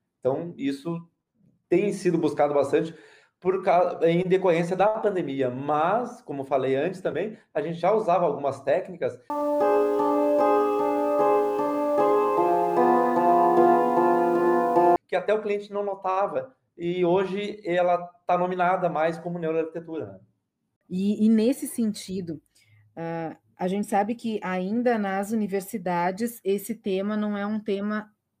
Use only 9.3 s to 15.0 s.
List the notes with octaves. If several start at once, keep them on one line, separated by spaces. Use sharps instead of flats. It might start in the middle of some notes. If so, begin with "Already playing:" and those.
Already playing: D4
G#4 C5
D4
G#4 C5
D4
G#4 C5
D4
G#4 C5
F3
B3 F4
F3
B3 F4
F3
B3 F4
F3